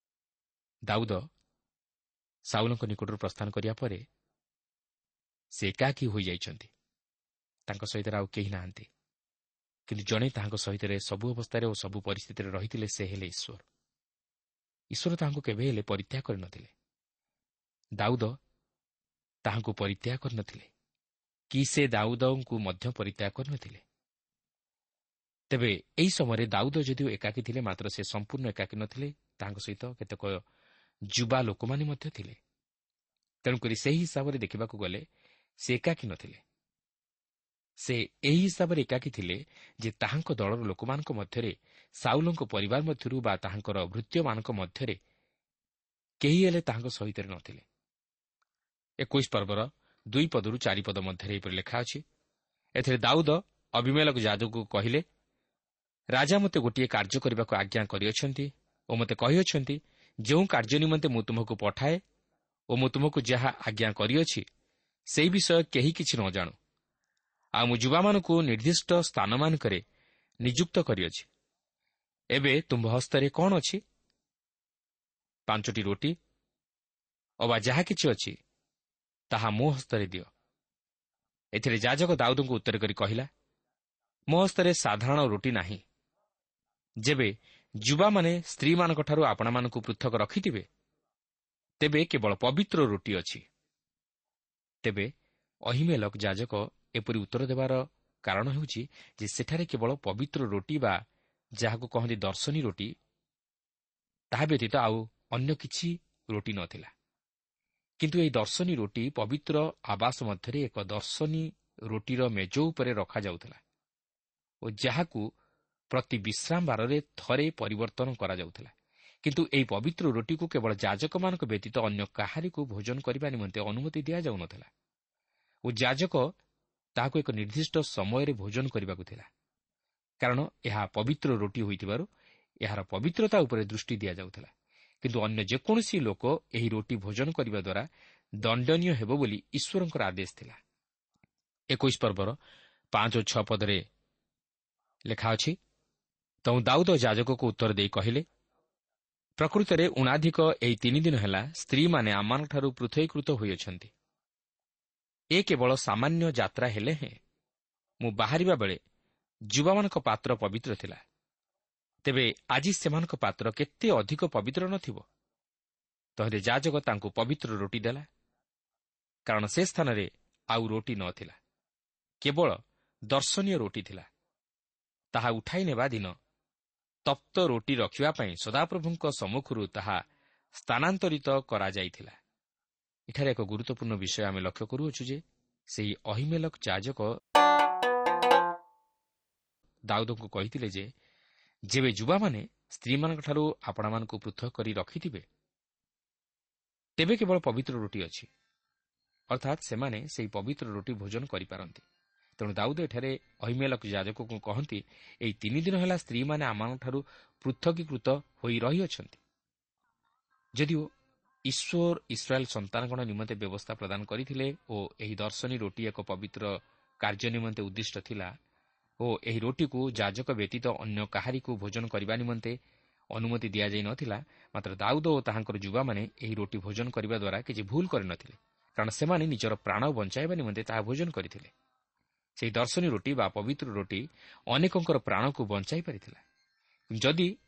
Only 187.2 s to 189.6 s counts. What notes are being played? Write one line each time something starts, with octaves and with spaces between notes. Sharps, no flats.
F#3 D4
F#3
B3
F3
B3
F3 C#4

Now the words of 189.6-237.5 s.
ଦାଉଦଙ୍କୁ କହିଥିଲେ ଯେ ଯେବେ ଯୁବାମାନେ ସ୍ତ୍ରୀମାନଙ୍କଠାରୁ ଆପଣମାନଙ୍କୁ ପୃଥକ କରି ରଖିଥିବେ ତେବେ କେବଳ ପବିତ୍ର ରୋଟି ଅଛି। ଅର୍ଥାତ୍ ସେମାନେ ସେହି ପବିତ୍ର ରୋଟି ଭୋଜନ କରିପାରନ୍ତି। ତେଣୁ ଦାଉଦ ଏଠାରେ ଅହିମେଲକ ଯାଜକଙ୍କୁ କହନ୍ତି ଏହି ତିନି ଦିନ ହେଲା ସ୍ତ୍ରୀମାନେ ଆମମାନଙ୍କଠାରୁ ପୃଥକୀକୃତ ହୋଇ ରହିଅଛନ୍ତି। ଯଦିଓ ଈଶ୍ୱର ଇସ୍ରାଏଲ୍ ସନ୍ତାନଗଣ ନିମନ୍ତେ ବ୍ୟବସ୍ଥା ପ୍ରଦାନ କରିଥିଲେ ଓ ଏହି ଦର୍ଶନୀ ରୋଟି ଏକ ପବିତ୍ର କାର୍ଯ୍ୟ ନିମନ୍ତେ ଉଦ୍ଦିଷ୍ଟ ଥିଲା ଓ ଏହି ରୋଟିକୁ ଯାଜକ ବ୍ୟତୀତ ଅନ୍ୟ କାହାରିକୁ ଭୋଜନ କରିବା ନିମନ୍ତେ ଅନୁମତି ଦିଆଯାଇ ନଥିଲା ମାତ୍ର ଦାଉଦ ଓ ତାହାଙ୍କର ଯୁବାମାନେ ଏହି ରୋଟି ଭୋଜନ କରିବା ଦ୍ୱାରା କିଛି ଭୁଲ କରିନଥିଲେ କାରଣ ସେମାନେ ନିଜର ପ୍ରାଣ ବଞ୍ଚାଇବା ନିମନ୍ତେ ତାହା ଭୋଜନ କରିଥିଲେ। ସେହି ଦର୍ଶନୀ ରୋଟି ବା ପବିତ୍ର ରୋଟି ଅନେକଙ୍କର ପ୍ରାଣକୁ ବଞ୍ଚାଇ ପାରିଥିଲା। ଯଦି